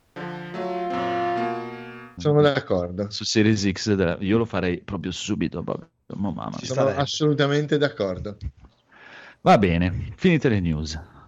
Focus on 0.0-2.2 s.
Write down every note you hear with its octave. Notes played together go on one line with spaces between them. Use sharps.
D3 F3
F#3 A3 F4 E5
F#2 A#2 C4
B2 A#3